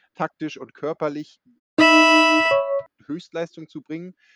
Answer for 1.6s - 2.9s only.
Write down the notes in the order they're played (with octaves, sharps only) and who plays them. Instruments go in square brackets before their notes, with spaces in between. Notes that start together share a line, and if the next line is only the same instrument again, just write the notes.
[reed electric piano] D#4 [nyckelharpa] E5 B5
[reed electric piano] C#5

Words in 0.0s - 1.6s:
taktisch und körperlich